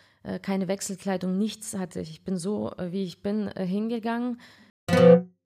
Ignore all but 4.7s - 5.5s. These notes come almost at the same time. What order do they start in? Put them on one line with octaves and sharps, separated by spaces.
F3 B3 B2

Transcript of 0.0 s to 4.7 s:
Äh, keine Wechselkleidung, nichts hatte ich. Ich bin so, äh, wie ich bin, äh, hingegangen.